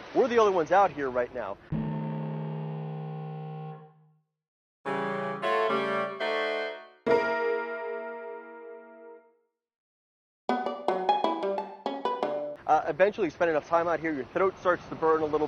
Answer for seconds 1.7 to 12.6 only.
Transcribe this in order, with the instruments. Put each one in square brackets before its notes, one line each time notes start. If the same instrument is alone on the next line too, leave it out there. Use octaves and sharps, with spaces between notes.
[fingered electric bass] D#3 A3
[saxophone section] C#3 E3 G3
A3 F4 F#4 A4 C#5 E5
C#3 G3 A3
A3 D#4 F#4 C5 D5 E5
[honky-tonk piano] A#3 E4 G#4 A#4
[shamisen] B3
D5
F#3
G#5
E4
G3
A5
C#4
B4
D3